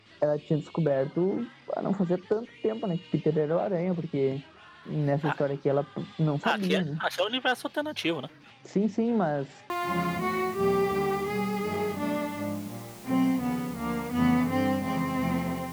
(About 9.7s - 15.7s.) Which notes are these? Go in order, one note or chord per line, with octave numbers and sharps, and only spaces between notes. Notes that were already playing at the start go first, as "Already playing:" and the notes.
Already playing: F4
E2 C#3 F3 G#3
A2 F3 A3 F#4
E2 B2 F#3 A3 G4
D#2 D3 G3
B2 G3 G#4
G2 D#3 F#3 A3
B2 F#3 A3 D4
G#2 F3 G#3
A#2 G3
B2 F#3 A3 C4
D#2 C#3 F3 B3
D2 D3 F3 A#3
F2 C#3 E3 A3 B3
G2 D3 G3 C4
F2 C#3 E3 G#3 C4
E2 C3 F3 A3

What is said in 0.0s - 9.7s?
ela tinha descoberto não fazia tanto tempo, né? Que Peter era o Aranha, porque nessa ah, história aqui ela não sabia. Aqui é, né? aqui é o universo alternativo, né? Sim, sim, mas